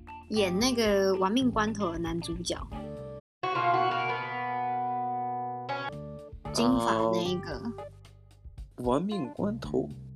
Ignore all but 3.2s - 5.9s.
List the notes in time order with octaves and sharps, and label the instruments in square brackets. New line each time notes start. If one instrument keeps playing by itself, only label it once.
[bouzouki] F#4
B2 A#3 F4
F#4
A#4
B3
C#4